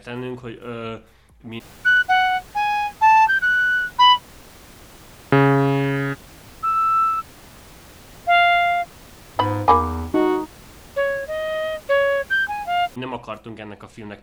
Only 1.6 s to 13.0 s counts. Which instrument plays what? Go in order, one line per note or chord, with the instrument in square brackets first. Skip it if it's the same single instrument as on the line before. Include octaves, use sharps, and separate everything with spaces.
[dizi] F#6
F#5
G#5
A5
G6
F#6
B5
[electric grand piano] C#3
[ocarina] E6
[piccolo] F5
[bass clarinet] G#2 [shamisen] F3 B3 B5
[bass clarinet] E2 [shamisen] D#3 A#3 G#5 [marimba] B5 D6
[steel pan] D#4 [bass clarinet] F#4
[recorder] C#5
D#5
C#5
G6
G#5
F5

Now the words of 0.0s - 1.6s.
tennünk, hogy ö, mi